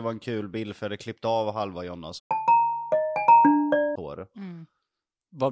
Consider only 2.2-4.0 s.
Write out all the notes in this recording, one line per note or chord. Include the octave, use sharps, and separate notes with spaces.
A5
A#5
D#5
G#5
A#5
D4
D5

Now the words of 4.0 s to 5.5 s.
hår. Vad